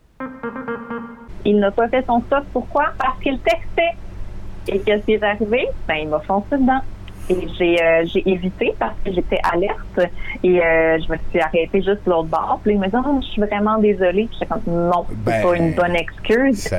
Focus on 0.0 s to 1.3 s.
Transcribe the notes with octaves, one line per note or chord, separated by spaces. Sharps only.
C4
A#3
C4
A#3
A#3